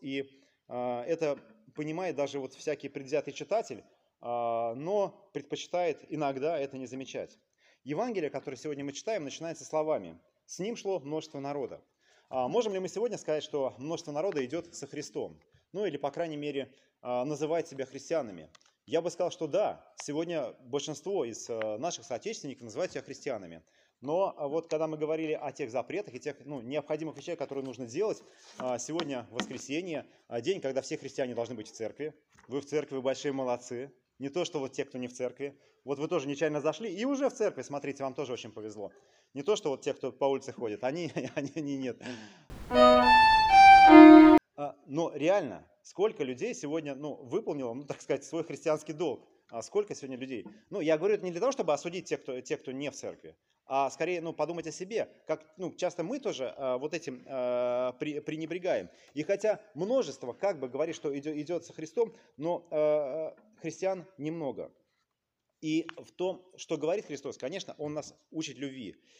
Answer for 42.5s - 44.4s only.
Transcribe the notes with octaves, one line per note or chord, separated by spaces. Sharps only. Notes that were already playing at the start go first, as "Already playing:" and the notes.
B3 D#5
A5
G5
D#4 F4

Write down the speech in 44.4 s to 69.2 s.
Но реально, сколько людей сегодня ну, выполнило, ну, так сказать, свой христианский долг– а сколько сегодня людей? Ну, я говорю это не для того, чтобы осудить тех, кто, тех, кто не в церкви, а скорее ну, подумать о себе. Как, ну, часто мы тоже а, вот этим а, при, пренебрегаем. И хотя множество как бы говорит, что идет, идет со Христом, но а, христиан немного. И в том, что говорит Христос, конечно, Он нас учит любви.